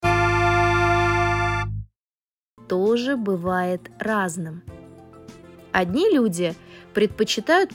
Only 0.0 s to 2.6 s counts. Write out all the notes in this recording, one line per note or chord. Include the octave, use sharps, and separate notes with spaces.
G#1 F4 F5 A5 D6